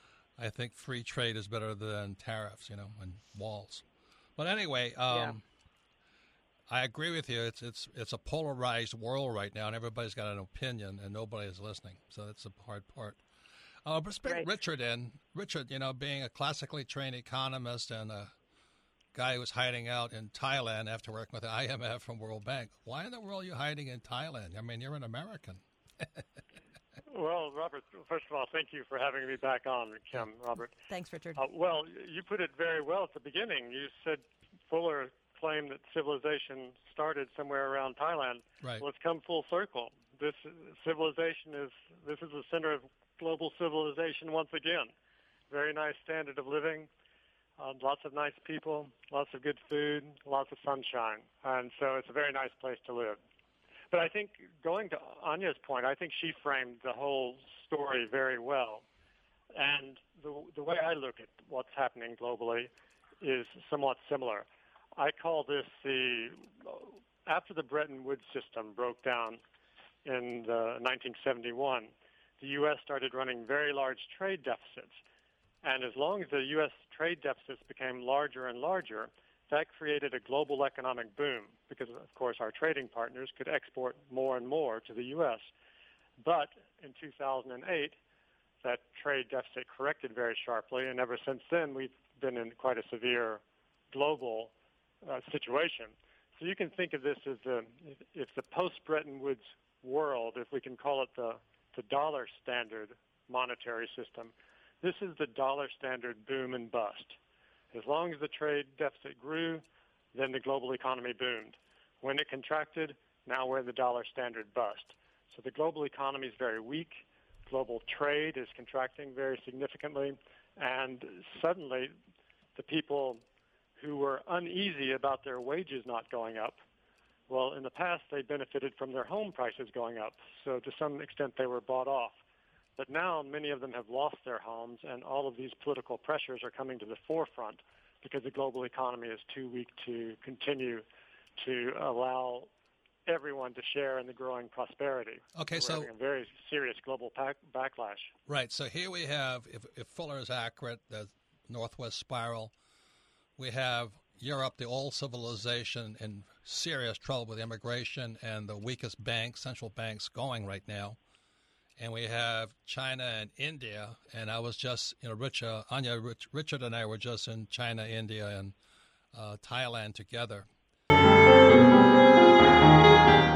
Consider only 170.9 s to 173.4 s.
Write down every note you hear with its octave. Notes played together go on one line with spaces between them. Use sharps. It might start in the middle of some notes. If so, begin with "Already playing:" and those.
Already playing: F#2 D3 A4
G3
C4
B2 G#4
G3
C4
F4
D#2
D#3
F#3 G#4
D#2 G4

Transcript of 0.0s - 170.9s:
I think free trade is better than tariffs, you know, and walls. But anyway, um, yeah. I agree with you. It's it's it's a polarized world right now, and everybody's got an opinion, and nobody is listening. So that's the hard part. Uh, but right. Richard in. Richard, you know, being a classically trained economist and a guy who was hiding out in Thailand after working with the IMF from World Bank. Why in the world are you hiding in Thailand? I mean, you're an American. well, Robert, first of all, thank you for having me back on, Kim, Robert. Thanks, Richard. Uh, well, you put it very well at the beginning. You said Fuller claimed that civilization started somewhere around Thailand. Right. Well, it's come full circle. This civilization is this is the center of global civilization once again. Very nice standard of living, uh, lots of nice people, lots of good food, lots of sunshine, and so it's a very nice place to live. But I think going to Anja's point, I think she framed the whole story very well. And the, the way I look at what's happening globally is somewhat similar. I call this the after the Bretton Woods system broke down in 1971, the U.S. started running very large trade deficits and as long as the U.S. trade deficits became larger and larger, that created a global economic boom because, of course, our trading partners could export more and more to the U.S. But in 2008, that trade deficit corrected very sharply, and ever since then, we've been in quite a severe global uh, situation. So you can think of this as the if the post Bretton Woods world, if we can call it the the dollar standard monetary system. This is the dollar standard boom and bust. As long as the trade deficit grew, then the global economy boomed. When it contracted, now we're in the dollar standard bust. So the global economy is very weak. Global trade is contracting very significantly. And suddenly, the people who were uneasy about their wages not going up, well, in the past, they benefited from their home prices going up. So to some extent, they were bought off. But now many of them have lost their homes, and all of these political pressures are coming to the forefront because the global economy is too weak to continue to allow everyone to share in the growing prosperity. Okay, so, so a very serious global pack, backlash. Right. So here we have, if, if Fuller is accurate, the northwest spiral. We have Europe, the old civilization, in serious trouble with immigration and the weakest banks, central banks, going right now. And we have China and India. And I was just, you know, Richard, Anja, Rich, Richard and I were just in China, India, and uh, Thailand together